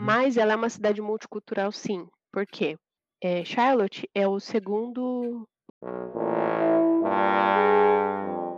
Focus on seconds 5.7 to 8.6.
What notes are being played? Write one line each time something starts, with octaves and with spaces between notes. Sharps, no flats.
B1
A1 A#2
E4
G2 A#2
G#4
F2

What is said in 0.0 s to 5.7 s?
mas ela é uma cidade multicultural sim. Por quê? É, Charlotte é o segundo